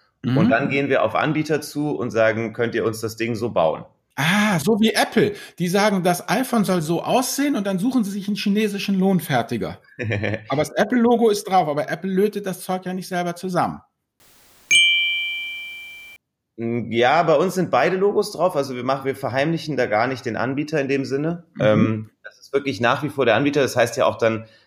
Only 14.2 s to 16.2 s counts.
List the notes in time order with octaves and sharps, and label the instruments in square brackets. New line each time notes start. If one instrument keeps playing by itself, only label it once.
[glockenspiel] D7 F#7 G7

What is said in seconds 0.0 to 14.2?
Mhm. Und dann gehen wir auf Anbieter zu und sagen, könnt ihr uns das Ding so bauen? Ah, so wie Apple. Die sagen, das iPhone soll so aussehen und dann suchen sie sich einen chinesischen Lohnfertiger. aber das Apple-Logo ist drauf, aber Apple lötet das Zeug ja nicht selber zusammen.